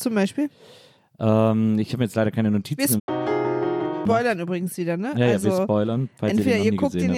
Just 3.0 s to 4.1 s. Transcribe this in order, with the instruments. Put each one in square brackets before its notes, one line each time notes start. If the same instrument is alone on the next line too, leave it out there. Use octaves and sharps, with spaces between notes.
[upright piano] C3 D#4 F#4
C3 F4 G#4
C3 F4
F3 D#4 F#4
D#3 D#4 F#4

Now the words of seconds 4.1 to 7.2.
spoilern übrigens wieder, ne? Ja, ja, also, wir spoilern. Falls entweder ihr, ihr guckt den habt.